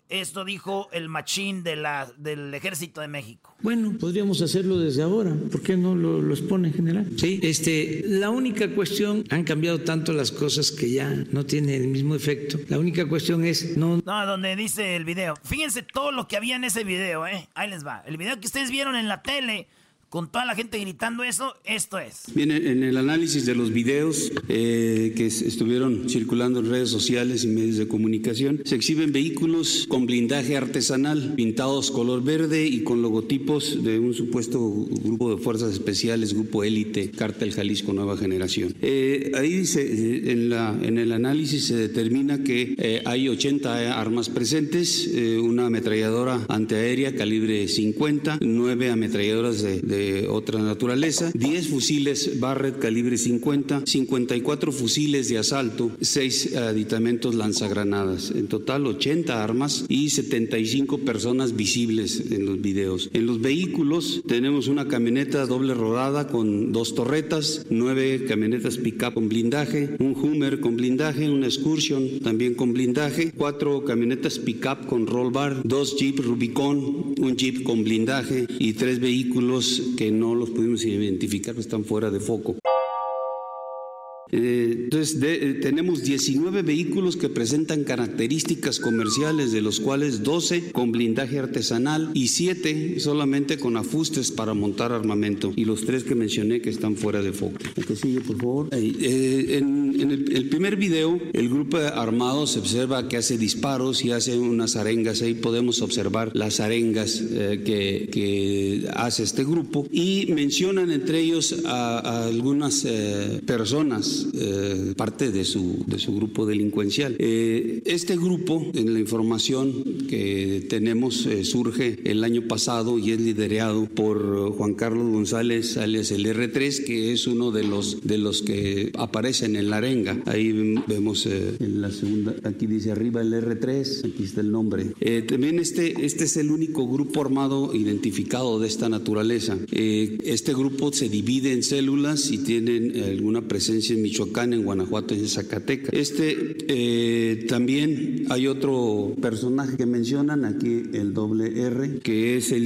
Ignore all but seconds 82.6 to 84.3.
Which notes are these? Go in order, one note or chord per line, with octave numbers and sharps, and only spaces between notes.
C5 E5 F#5 G#5 A#5 D6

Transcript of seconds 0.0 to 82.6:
Esto dijo el machín de la, del ejército de México. Bueno, podríamos hacerlo desde ahora. ¿Por qué no lo, lo, expone en general? Sí, este, la única cuestión, han cambiado tanto las cosas que ya no tiene el mismo efecto. La única cuestión es no... No, donde dice el video. Fíjense todo lo que había en ese video, ¿eh? Ahí les va. El video que ustedes vieron en la tele con toda la gente gritando eso, esto es. Bien, en el análisis de los videos eh, que estuvieron circulando en redes sociales y medios de comunicación, se exhiben vehículos con blindaje artesanal, pintados color verde y con logotipos de un supuesto grupo de fuerzas especiales, grupo élite, Cártel Jalisco Nueva Generación. Eh, ahí dice, eh, en, la, en el análisis se determina que hay 80 armas presentes, una ametralladora antiaérea calibre 50, nueve ametralladoras de otra naturaleza, 10 fusiles Barrett calibre 50, 54 fusiles de asalto, 6 aditamentos lanzagranadas, en total 80 armas y 75 personas visibles en los videos. En los vehículos tenemos una camioneta doble rodada con dos torretas, 9 camionetas pick-up con blindaje, un Hummer con blindaje, una Excursion también con blindaje, 4 camionetas pick-up con roll bar, 2 Jeep Rubicon, un Jeep con blindaje y 3 vehículos que no los pudimos identificar, están fuera de foco.